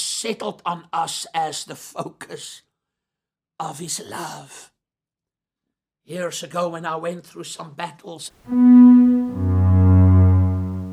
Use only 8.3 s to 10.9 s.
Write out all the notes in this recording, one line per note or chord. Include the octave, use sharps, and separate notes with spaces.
B3
F#2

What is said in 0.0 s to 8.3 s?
settled on us as the focus of his love. Years ago, when I went through some battles